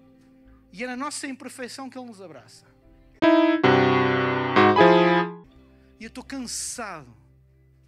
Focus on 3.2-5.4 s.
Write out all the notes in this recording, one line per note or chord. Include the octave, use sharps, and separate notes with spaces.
D#4 E4
G2 C3 F#4
G#2 F#4
F3 E4 G#4 G#5 B5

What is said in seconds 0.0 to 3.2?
E é na nossa imperfeição que Ele nos abraça.